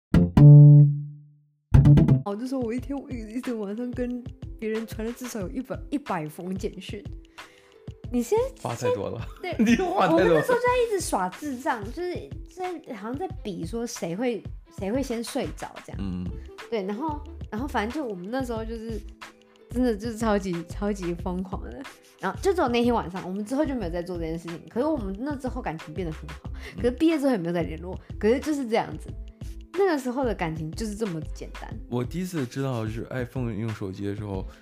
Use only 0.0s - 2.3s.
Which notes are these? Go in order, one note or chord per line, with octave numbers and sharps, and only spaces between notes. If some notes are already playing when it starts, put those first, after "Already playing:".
F2
D3
C3
D3
E3
C3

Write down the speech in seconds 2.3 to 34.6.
我就说我一天我一一整晚上跟别人传了至少有一百一百封简讯。你先发太多了，对， 你花太多了。我们那时候就在一直耍智障，就是在好像在比说谁会谁会先睡着这样。嗯，对，然后然后反正就我们那时候就是。真的就是超级超级疯狂的，然后就只有那天晚上，我们之后就没有再做这件事情。可是我们那之后感情变得很好，可是毕业之后也没有再联络。可是就是这样子，那个时候的感情就是这么简单。我第一次知道就是 iPhone 用手机的时候，